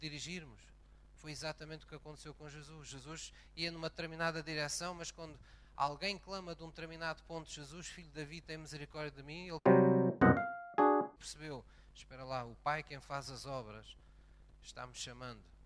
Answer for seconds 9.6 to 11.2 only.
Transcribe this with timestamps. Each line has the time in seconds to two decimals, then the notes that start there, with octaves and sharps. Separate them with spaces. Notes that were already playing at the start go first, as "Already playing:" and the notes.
9.65 C3 F#3 G3 C5
10.21 C2 F#2 B2 C5 D#5 F#5
10.37 F5
10.78 D4 F#4 G#4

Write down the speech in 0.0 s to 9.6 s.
dirigirmos? Foi exatamente o que aconteceu com Jesus. Jesus ia numa determinada direção, mas quando alguém clama de um determinado ponto, Jesus, filho de Davi, tem misericórdia de mim, ele